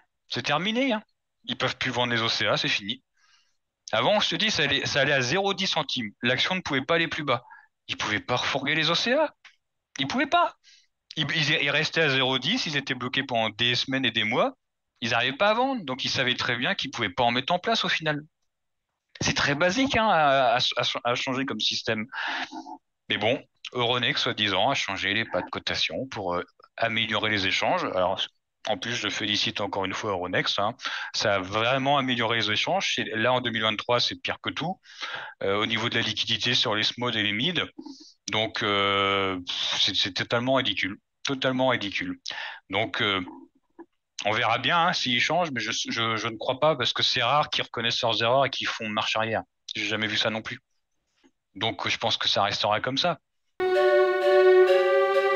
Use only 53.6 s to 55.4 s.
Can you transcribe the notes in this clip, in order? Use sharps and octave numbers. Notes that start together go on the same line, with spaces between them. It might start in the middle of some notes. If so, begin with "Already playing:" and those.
Already playing: F#4
D5
F#4 D5
G4 C#5
C#5